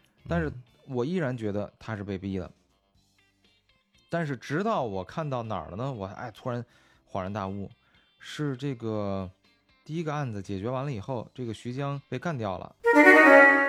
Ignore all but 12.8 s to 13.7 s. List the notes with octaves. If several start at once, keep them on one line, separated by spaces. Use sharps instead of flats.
A#4
D4
F#4
D#4
C#4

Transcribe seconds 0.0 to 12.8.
但是我依然觉得他是被逼的。但是直到我看到哪儿了呢？我哎突然恍然大悟，是这个第一个案子解决完了以后，这个徐江被干掉了。